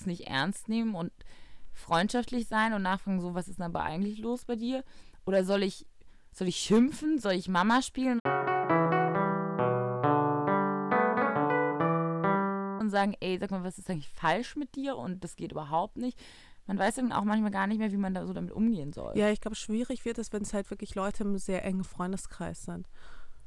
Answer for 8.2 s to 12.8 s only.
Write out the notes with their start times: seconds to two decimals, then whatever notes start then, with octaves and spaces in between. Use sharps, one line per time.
8.25 C#3 F#4
8.47 F#4
8.70 E3 E4
8.92 F#4
9.15 G3
9.59 B2
10.04 D3
10.47 G3
10.91 A3 B3
11.17 B3
11.21 C#4
11.36 D3
11.50 B4
11.80 E3 D5
12.24 G3